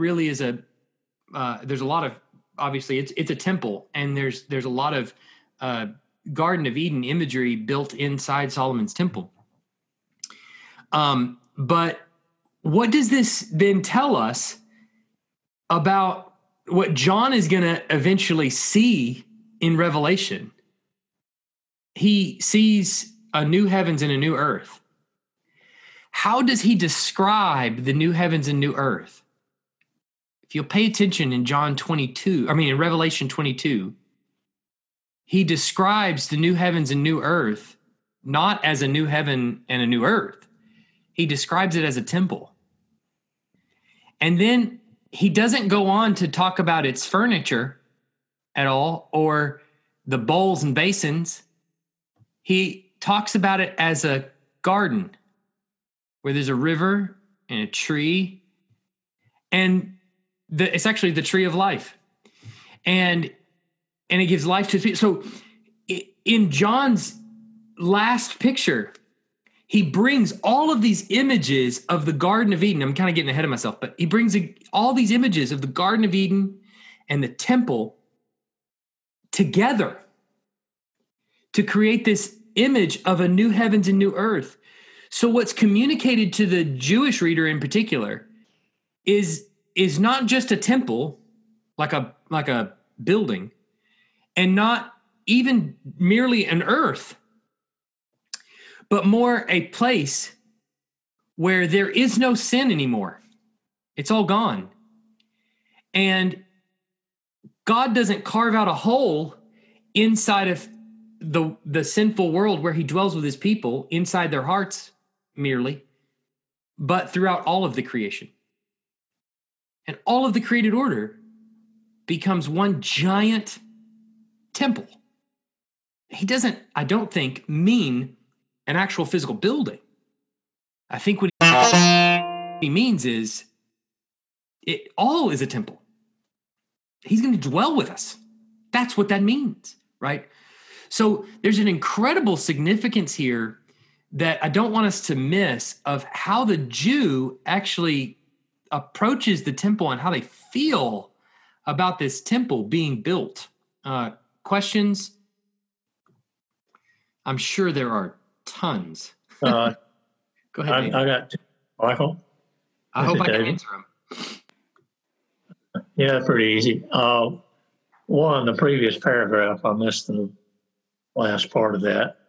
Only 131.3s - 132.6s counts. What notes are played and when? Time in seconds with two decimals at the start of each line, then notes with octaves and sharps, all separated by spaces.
131.41 E3
131.51 B2
131.62 A#3
131.73 F3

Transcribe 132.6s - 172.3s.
he means is it all is a temple. He's going to dwell with us. That's what that means, right? So there's an incredible significance here that I don't want us to miss of how the Jew actually approaches the temple and how they feel about this temple being built. Uh, questions? I'm sure there are tons. Uh, Go ahead. I. I got Michael. I hope I can David. answer them. Yeah, pretty easy. Uh, one, the previous paragraph, I missed the last part of that.